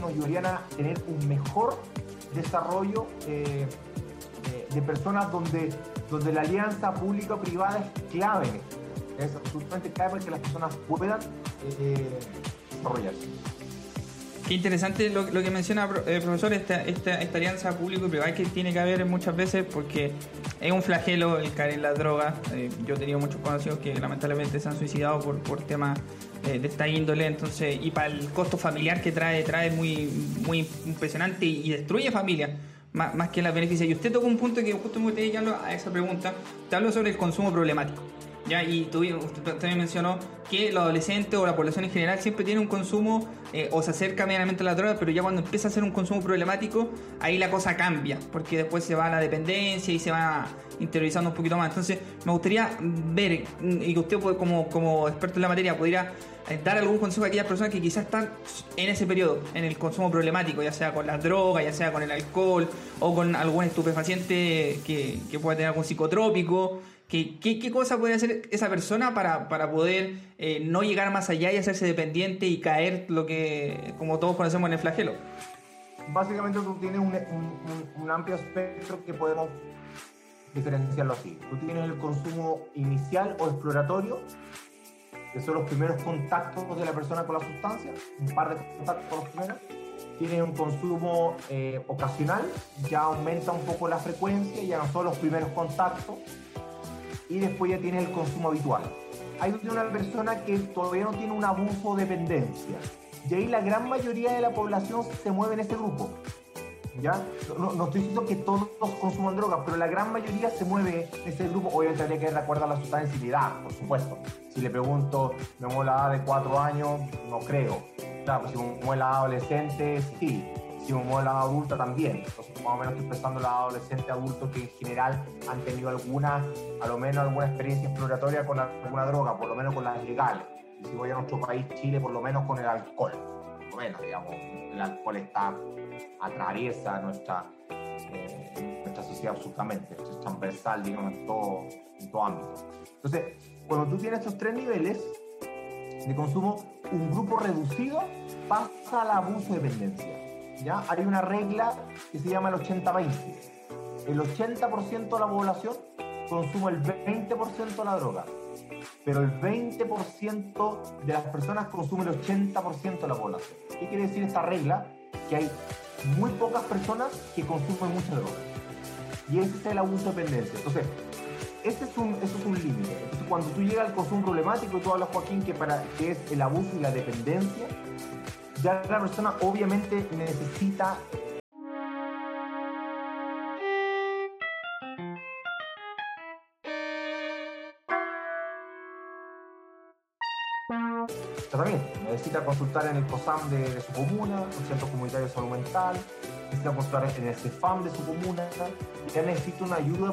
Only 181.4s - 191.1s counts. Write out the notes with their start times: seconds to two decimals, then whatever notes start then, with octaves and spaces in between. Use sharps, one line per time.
181.54 C#4 D#4
183.59 G4
184.41 E5
184.64 F5
184.82 C4
184.98 F3
185.16 C5
185.45 F5
185.60 D#5
185.77 G#4
185.98 G#5
186.17 E4
186.65 D#4 D5
187.89 E4 F#4 C6 D6
190.21 A#5
190.69 A#3